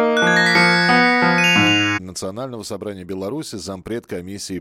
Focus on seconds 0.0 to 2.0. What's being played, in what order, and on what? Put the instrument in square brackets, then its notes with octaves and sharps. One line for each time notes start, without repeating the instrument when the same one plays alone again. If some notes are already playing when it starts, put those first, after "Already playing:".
Already playing: [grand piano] A#3 D#4
[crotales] F#6
[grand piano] F3
[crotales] G#6
A#6
B6
[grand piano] F3 [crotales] C#7
[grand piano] B3
F3
[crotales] D#7
F7
[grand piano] G#2
[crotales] F7